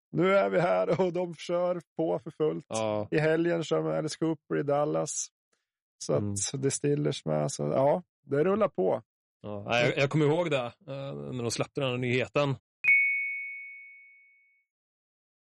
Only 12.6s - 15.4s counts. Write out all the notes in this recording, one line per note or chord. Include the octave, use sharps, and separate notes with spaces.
C#7 D#7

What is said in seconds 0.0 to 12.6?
nu är vi här och de kör på för fullt. Ja. I helgen kör man Alice Cooper i Dallas. Så Mm. att det Stillers med. Så, ja, det rullar på. Ja, jag, jag kommer ihåg det eh, när de släppte den här nyheten.